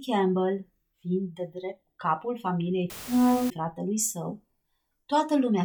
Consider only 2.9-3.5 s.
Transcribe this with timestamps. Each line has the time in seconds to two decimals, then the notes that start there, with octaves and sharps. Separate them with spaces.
3.08 B3